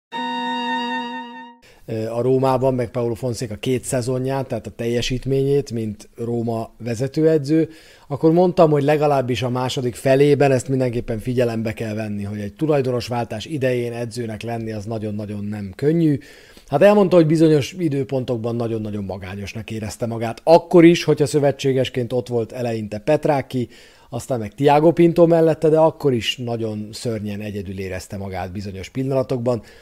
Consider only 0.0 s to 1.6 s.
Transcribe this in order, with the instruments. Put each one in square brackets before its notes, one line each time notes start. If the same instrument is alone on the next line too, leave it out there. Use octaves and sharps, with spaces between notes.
[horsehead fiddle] B3 A#5